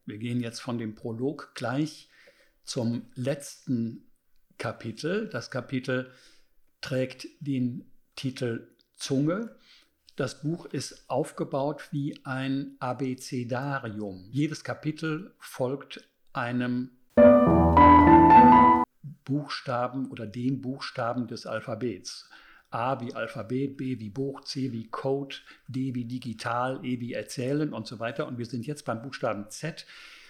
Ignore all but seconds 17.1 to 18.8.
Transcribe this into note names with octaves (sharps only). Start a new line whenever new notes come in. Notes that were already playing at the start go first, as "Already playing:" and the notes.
B3 D5
E2
D4 B5
B5
E3 A5
A5
B3
B5